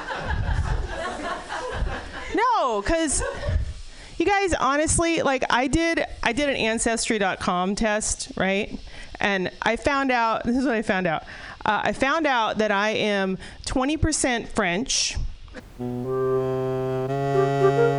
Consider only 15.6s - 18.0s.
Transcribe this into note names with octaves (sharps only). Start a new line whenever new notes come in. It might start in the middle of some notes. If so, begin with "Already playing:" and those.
B2
C3 G4
C#3
G4
G4
A#4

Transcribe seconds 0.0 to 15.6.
no, because you guys honestly like i did i did an ancestry.com test right and i found out this is what i found out uh, i found out that i am 20% french